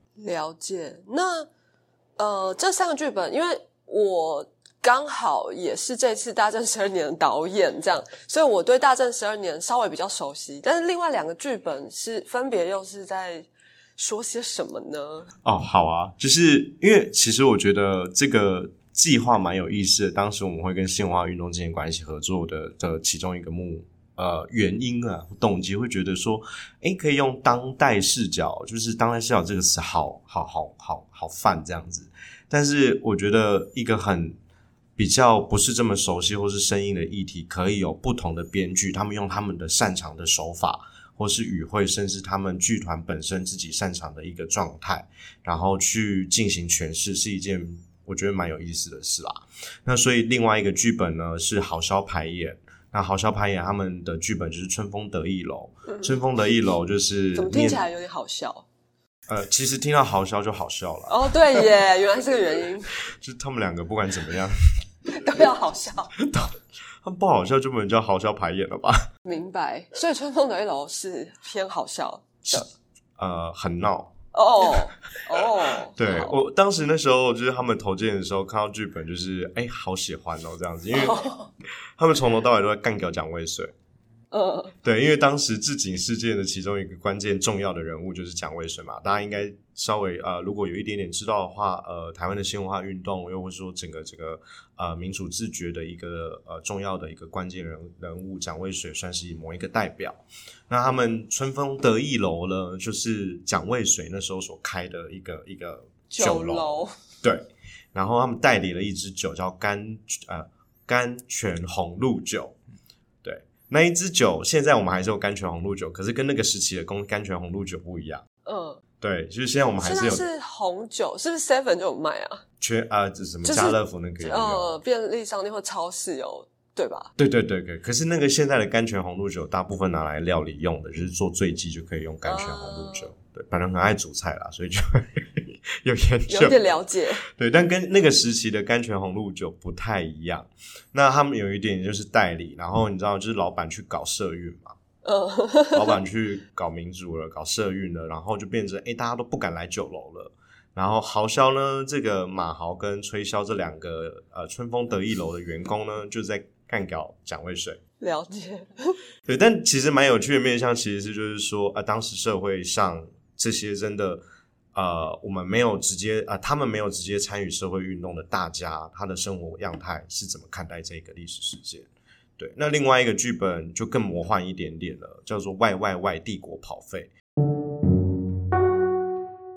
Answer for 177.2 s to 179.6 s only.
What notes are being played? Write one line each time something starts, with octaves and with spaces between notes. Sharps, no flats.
D3
F#2
F#4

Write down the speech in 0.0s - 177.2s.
了解。那呃，这三个剧本，因为我刚好也是这次大正十二年的导演，这样，所以我对大正十二年稍微比较熟悉。但是另外两个剧本是分别又是在。说些什么呢？哦，好啊，就是因为其实我觉得这个计划蛮有意思的。当时我们会跟新文化运动纪念馆一起合作的的其中一个目呃原因啊动机，会觉得说，哎，可以用当代视角，就是当代视角这个词，好好好好好泛这样子。但是我觉得一个很比较不是这么熟悉或是生硬的议题，可以有不同的编剧，他们用他们的擅长的手法。或是与会，甚至他们剧团本身自己擅长的一个状态，然后去进行诠释，是一件我觉得蛮有意思的事啦。那所以另外一个剧本呢是好笑排演，那好笑排演他们的剧本就是春风得意楼，春风得意楼就是 怎么听起来有点好笑？呃，其实听到好笑就好笑了。哦，对耶，原来是个原因，就是他们两个不管怎么样都要好笑。他们不好笑就不能叫好笑排演了吧？明白。所以春风的一楼是偏好笑的，呃，很闹哦哦。对我当时那时候就是他们投件的时候，看到剧本就是哎，好喜欢哦这样子，因为他们从头到尾都在干掉蒋渭水。嗯，对，因为当时置景事件的其中一个关键重要的人物就是蒋渭水嘛，大家应该稍微呃，如果有一点点知道的话，呃，台湾的新文化运动，又或者说整个这个呃民主自觉的一个呃重要的一个关键人人物，蒋渭水算是某一个代表。那他们春风得意楼呢，就是蒋渭水那时候所开的一个一个酒楼，对，然后他们代理了一支酒叫甘呃甘泉红露酒。那一支酒，现在我们还是有甘泉红露酒，可是跟那个时期的甘甘泉红露酒不一样。嗯，对，就是现在我们还是有是红酒，是不是 Seven 就有卖啊？全啊，这什么家乐福那个呃，便利商店或超市有，对吧？对对对对，可是那个现在的甘泉红露酒，大部分拿来料理用的，就是做醉鸡就可以用甘泉红露酒。对，反正很爱煮菜啦，所以就。有研究，有点了解。对，但跟那个时期的甘泉红露酒不太一样。那他们有一点就是代理，然后你知道，就是老板去搞社运嘛。嗯，老板去搞民主了，搞社运了，然后就变成哎，大家都不敢来酒楼了。然后豪销呢，这个马豪跟吹箫这两个呃春风得意楼的员工呢，就在干搞蒋渭水。了解。对，但其实蛮有趣的面向，其实是就是说，呃，当时社会上这些真的呃，我们没有直接呃，他们没有直接参与社会运动的大家，他的生活样态是怎么看待这个历史事件？对，那另外一个剧本就更魔幻一点点了，叫做《外外外帝国跑废》。